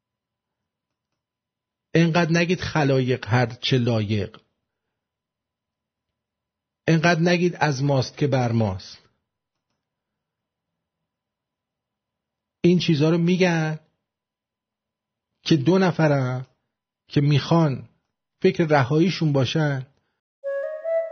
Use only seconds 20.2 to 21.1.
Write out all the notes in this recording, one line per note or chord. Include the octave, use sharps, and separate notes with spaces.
C#5
D#5
E5